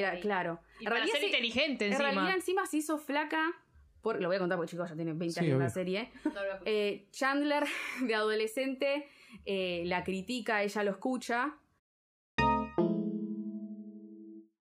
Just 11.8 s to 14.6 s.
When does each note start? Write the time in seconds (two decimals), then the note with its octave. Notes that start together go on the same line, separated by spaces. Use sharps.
12.38 C#2 A3 C4 D#5 A#5 D#6
12.78 F3 G#3 A3 E4